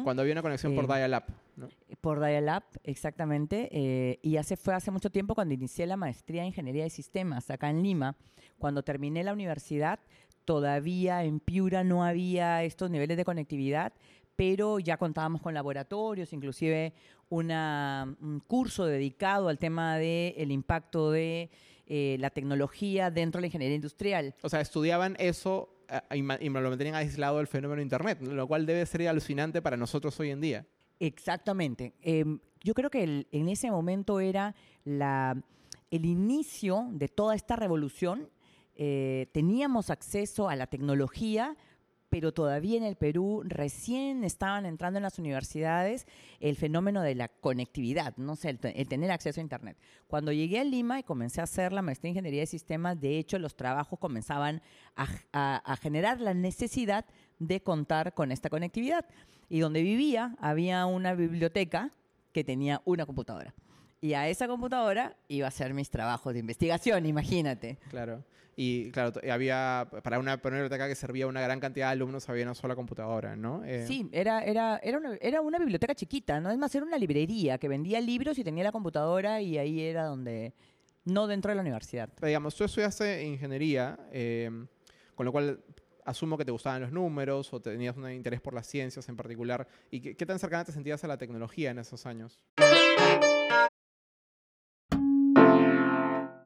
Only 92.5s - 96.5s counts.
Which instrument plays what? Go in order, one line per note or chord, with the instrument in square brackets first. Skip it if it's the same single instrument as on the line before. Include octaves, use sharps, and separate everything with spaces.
[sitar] D3 D5
E4 C5
D3 F3 G#4
D5
A#3
[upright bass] C#4
[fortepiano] C3 F3 A3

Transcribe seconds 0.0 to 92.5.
Cuando había una conexión por eh, dial-up, ¿no? Por dial-up, exactamente. y hace, fue hace mucho tiempo cuando inicié la maestría en Ingeniería de Sistemas acá en Lima. Cuando terminé la universidad, todavía en Piura no había estos niveles de conectividad, pero ya contábamos con laboratorios, inclusive un curso dedicado al tema del impacto de eh, la tecnología dentro de la ingeniería industrial. O sea, estudiaban eso eh, y, me lo mantenían aislado del fenómeno de Internet, lo cual debe ser alucinante para nosotros hoy en día. Exactamente. Em, yo creo que en ese momento era la, el inicio de toda esta revolución. Eh, teníamos acceso a la tecnología, pero todavía en el Perú recién estaban entrando en las universidades el fenómeno de la conectividad, no sé, el, tener acceso a Internet. Cuando llegué a Lima y comencé a hacer la maestría en Ingeniería de Sistemas, de hecho los trabajos comenzaban a generar la necesidad de contar con esta conectividad. Y donde vivía había una biblioteca que tenía una computadora. Y a esa computadora iba a hacer mis trabajos de investigación, imagínate. Claro. Y claro, había, para una, biblioteca que servía una gran cantidad de alumnos, había una sola computadora, ¿no? Eh, sí, era, era, era, una, era una biblioteca chiquita, ¿no? Es más, era una librería que vendía libros y tenía la computadora y ahí era donde... No dentro de la universidad. digamos, tú estudiaste ingeniería, eh, con lo cual asumo que te gustaban los números o tenías un interés por las ciencias en particular. ¿Y qué, tan cercana te sentías a la tecnología en esos años?